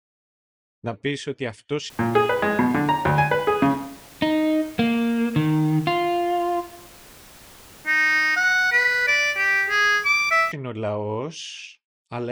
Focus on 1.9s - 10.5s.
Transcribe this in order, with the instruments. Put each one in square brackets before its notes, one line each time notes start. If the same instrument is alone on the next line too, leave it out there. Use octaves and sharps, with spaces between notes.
[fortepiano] A#2
G#4
B4
G#3
B2
D3
A#5
D2
G#5
B4
G#4
C#3
[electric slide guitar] D#4
A#3
D#3
F4
[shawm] D#4
F#5
B4
D5
G4
G#4
D6
E5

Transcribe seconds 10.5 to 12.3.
είναι ο λαός, αλλά